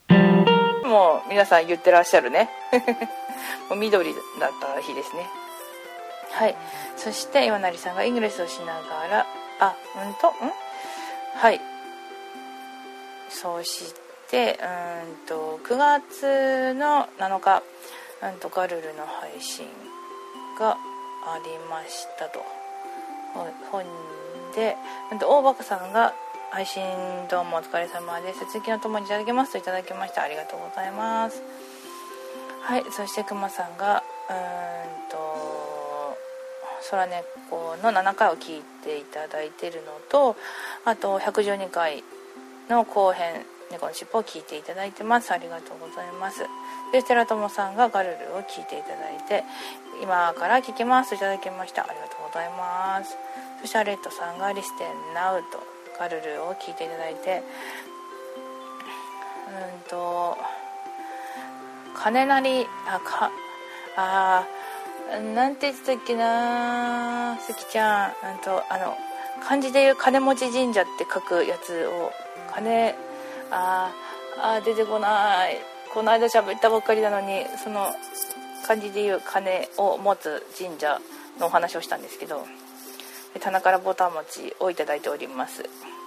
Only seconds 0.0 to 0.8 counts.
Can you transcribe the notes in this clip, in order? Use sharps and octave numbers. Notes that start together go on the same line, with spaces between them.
F3 G3
A#4